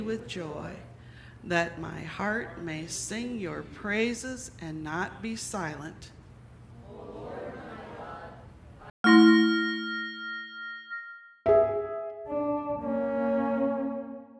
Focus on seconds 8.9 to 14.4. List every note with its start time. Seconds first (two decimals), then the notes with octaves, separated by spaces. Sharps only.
9.04 A3 E4 C6 F6 A#6
11.46 G#4 E5
12.28 D4
12.79 A#3 C#4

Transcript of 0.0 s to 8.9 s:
with joy, that my heart may sing your praises and not be silent.